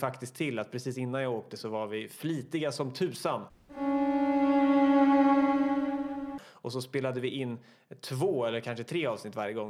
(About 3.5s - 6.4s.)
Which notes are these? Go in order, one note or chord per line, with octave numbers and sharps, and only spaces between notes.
C#4 D4